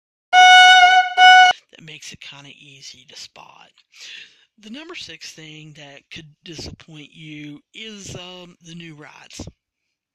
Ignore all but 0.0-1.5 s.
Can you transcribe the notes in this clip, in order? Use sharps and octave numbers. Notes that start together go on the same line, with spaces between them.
F#5
F#5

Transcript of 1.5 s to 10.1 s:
that makes it kind of easy to spot. The number six thing that could disappoint you is um, the new rides.